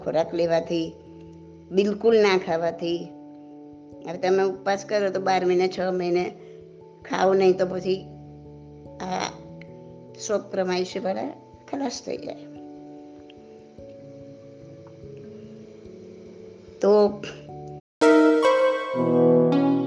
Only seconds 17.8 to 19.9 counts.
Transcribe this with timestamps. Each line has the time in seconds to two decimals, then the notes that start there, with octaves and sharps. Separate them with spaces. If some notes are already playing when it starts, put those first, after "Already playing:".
18.01 D#4 A#4 E5
18.43 C5 B5 C#6
18.96 B2 E3 B3
19.52 C#4